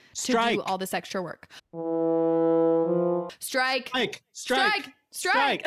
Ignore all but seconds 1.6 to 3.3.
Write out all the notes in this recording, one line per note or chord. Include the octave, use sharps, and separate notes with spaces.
E3
F3